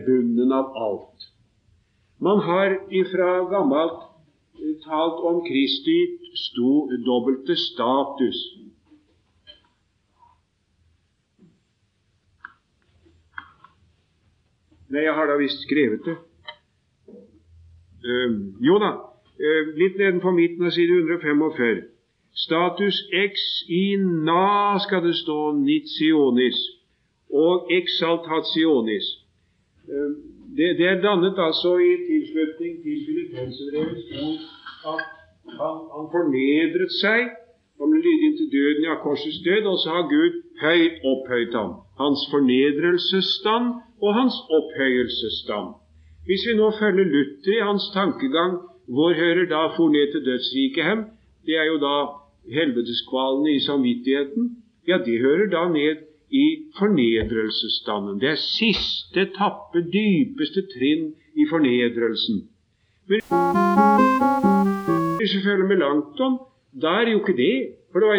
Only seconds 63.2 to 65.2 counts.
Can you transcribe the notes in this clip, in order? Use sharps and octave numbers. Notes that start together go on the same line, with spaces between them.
F3 C#4
G3 F4
G#3 C#4
C4 C5
C4 C#4
G3 C#4
G4
E3 C#5